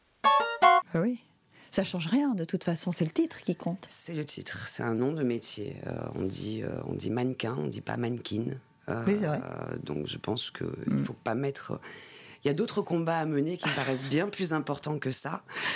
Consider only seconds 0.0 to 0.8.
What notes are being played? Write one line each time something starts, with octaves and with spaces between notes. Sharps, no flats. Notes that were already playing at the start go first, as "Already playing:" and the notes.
C#5 D5 A5 C#6
A#4 A#5
F#4 F5 C6 C#6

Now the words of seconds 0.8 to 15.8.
Ah oui. Ça change rien, de toute façon, c'est le titre qui compte. C'est le titre, c'est un nom de métier. Euh, on, dit, euh, on dit mannequin, on dit pas mannequin. Euh, oui, vrai. donc je pense qu'il ne faut pas mettre. Il y a d'autres combats à mener qui me paraissent bien plus importants que ça.